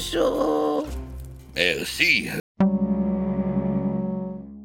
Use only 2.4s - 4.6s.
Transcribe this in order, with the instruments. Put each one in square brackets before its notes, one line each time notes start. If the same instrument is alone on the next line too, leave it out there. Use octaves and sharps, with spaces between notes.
[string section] C#2 [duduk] F#3 [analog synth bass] G3